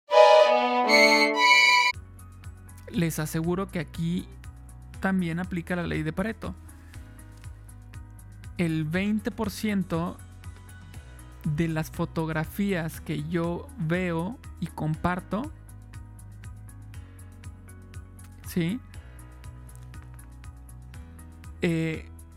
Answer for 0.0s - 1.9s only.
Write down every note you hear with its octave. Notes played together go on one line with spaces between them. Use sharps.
A#4 B4 D5 D#5 G#5
B3
A3 D4 C7 C#7
B5 C#7 D7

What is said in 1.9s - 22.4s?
Les aseguro que aquí también aplica la ley de Pareto. El 20% de las fotografías que yo veo y comparto, ¿sí? Eh,